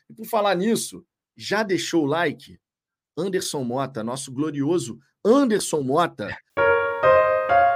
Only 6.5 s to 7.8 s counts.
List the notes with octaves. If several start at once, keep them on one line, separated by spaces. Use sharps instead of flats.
A#4 C#5
C5 D#5
C#5 F5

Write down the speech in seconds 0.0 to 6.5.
E por falar nisso, já deixou o like? Anderson Mota, nosso glorioso Anderson Mota,